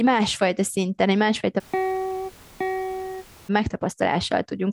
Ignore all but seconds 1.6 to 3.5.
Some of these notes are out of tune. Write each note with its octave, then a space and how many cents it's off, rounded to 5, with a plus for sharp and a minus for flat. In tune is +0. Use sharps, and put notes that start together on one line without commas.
F#4 +35
F#4 +35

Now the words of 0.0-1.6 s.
másfajta szinten, egy másfajta